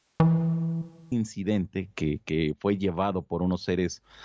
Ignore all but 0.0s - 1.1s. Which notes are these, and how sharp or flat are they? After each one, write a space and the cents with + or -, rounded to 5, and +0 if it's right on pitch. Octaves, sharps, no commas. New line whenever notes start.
E3 +5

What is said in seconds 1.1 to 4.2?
incidente que, que fue llevado por unos seres